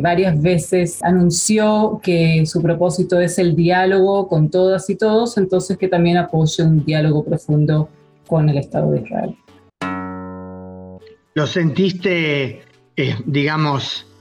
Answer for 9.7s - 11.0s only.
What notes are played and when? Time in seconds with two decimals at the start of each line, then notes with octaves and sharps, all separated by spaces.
9.81 F#2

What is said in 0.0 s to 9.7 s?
varias veces anunció que su propósito es el diálogo con todas y todos, entonces que también apoye un diálogo profundo con el Estado de Israel.